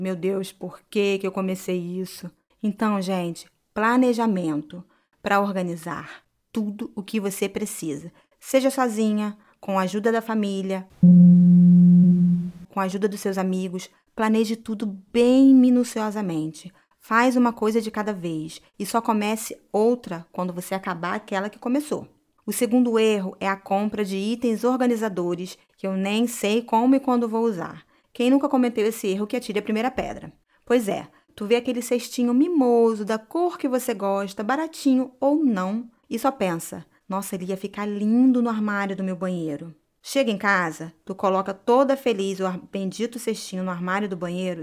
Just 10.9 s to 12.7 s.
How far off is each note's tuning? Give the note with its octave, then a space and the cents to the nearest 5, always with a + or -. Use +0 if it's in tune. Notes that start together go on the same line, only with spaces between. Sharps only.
F3 +20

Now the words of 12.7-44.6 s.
com a ajuda dos seus amigos, planeje tudo bem minuciosamente. Faz uma coisa de cada vez e só comece outra quando você acabar aquela que começou. O segundo erro é a compra de itens organizadores que eu nem sei como e quando vou usar. Quem nunca cometeu esse erro que atire a primeira pedra. Pois é, tu vê aquele cestinho mimoso, da cor que você gosta, baratinho ou não, e só pensa: nossa, ele ia ficar lindo no armário do meu banheiro. Chega em casa, tu coloca toda feliz o bendito cestinho no armário do banheiro